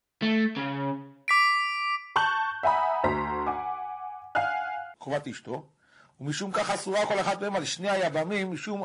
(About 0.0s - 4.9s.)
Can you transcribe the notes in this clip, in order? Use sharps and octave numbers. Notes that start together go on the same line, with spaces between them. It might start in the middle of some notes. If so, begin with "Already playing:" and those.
A3
C#3
D6 B6 D7
A5 C#6 F#6 G6 F#7
E5 F#5 G#5 A#5 B5 D#6
D2 F#4 C5 A#5 C6 B6
F#5 G#5 D6
F5 F#5 G#5 F6 F#6